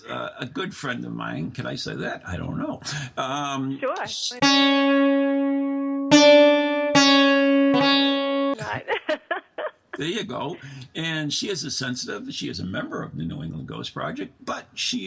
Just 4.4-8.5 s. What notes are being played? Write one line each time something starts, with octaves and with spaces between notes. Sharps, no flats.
C#4
D4
C#4
B3
C#4